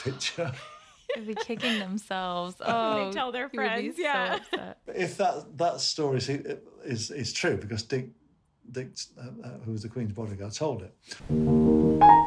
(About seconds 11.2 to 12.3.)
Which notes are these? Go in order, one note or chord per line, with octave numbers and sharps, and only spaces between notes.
D#2
D#2
D#3
D#3
G#5
A#5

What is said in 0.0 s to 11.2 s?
picture." They'd be kicking themselves. Oh, they tell their he would be friends, yeah. So if that that story is is, is true, because Dick Dick, uh, uh, who was the Queen's bodyguard, told it,